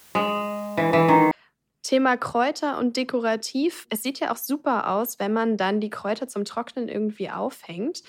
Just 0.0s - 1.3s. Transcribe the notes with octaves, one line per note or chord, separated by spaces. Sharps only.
G#3
E3
E3
D#3